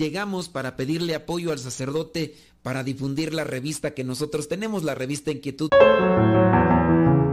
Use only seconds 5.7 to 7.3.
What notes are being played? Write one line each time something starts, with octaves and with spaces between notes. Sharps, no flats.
C#5
A3 C5
F#3
A2
F#3
E2
E2
E3
C#3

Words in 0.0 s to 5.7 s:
llegamos para pedirle apoyo al sacerdote para difundir la revista que nosotros tenemos, la revista Inquietud